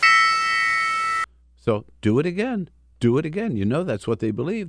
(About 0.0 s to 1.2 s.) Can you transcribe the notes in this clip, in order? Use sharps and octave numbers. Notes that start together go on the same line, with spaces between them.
E6 A#6 B6 C#7 E7